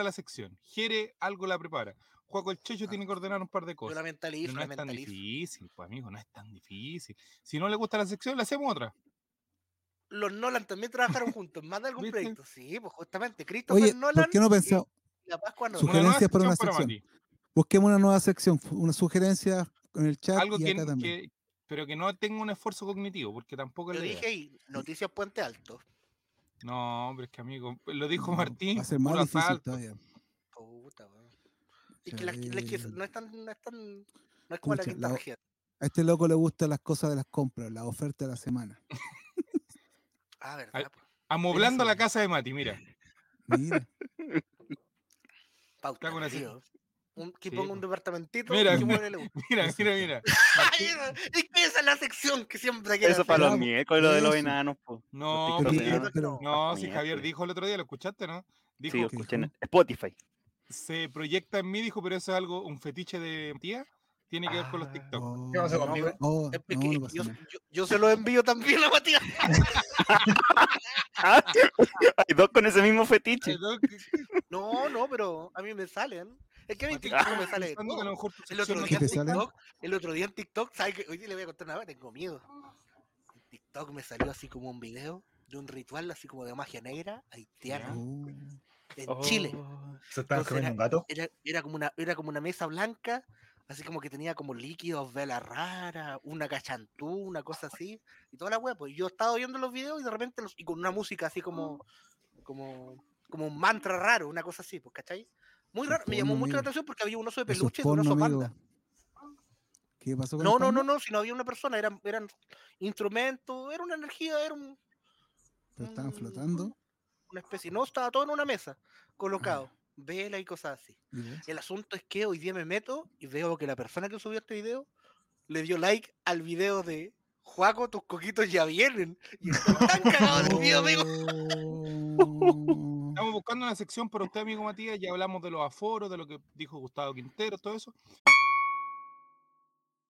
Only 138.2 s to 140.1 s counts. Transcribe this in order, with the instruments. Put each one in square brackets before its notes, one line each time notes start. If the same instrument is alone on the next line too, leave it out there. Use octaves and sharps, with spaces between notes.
[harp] C#6 C#7 D7